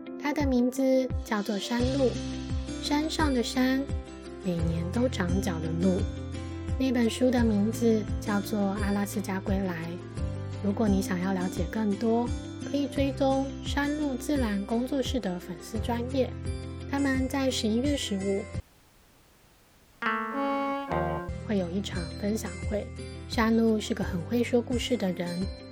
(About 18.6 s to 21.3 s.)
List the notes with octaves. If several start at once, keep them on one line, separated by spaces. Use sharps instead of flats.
A3 A#3
C#4
D#2 F3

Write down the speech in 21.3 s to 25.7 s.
会有一场分享会。山鹿是个很会说故事的人，